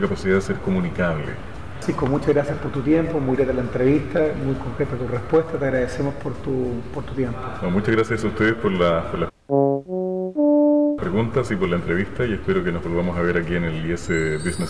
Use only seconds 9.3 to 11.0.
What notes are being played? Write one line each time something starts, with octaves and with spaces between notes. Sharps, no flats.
C#3
F#3
D4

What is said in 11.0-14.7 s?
preguntas y por la entrevista y espero que nos volvamos a ver aquí en el IS Business